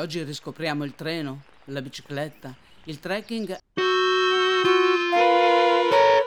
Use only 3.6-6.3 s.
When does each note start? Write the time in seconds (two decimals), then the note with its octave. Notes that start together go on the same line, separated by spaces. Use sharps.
3.78 F#4 E6 G6
4.65 F4 F#4
5.12 A#4 B4 F5
5.92 A4 C#5 A#5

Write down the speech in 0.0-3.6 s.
oggi riscopriamo il treno, la bicicletta, il trekking